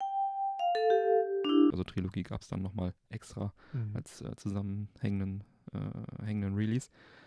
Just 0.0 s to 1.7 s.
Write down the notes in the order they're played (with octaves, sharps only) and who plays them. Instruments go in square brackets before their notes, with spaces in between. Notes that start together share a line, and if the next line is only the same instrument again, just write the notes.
[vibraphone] G5
F5
A4
G4
D4
E4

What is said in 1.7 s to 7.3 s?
Also Trilogie gab es dann nochmal extra Mhm. als äh, zusammenhängenden äh, hängenden Release.